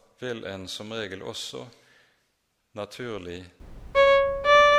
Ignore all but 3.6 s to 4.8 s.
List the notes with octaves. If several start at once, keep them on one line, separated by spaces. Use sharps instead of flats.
C#5
D5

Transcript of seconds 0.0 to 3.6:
vil en som regel også naturlig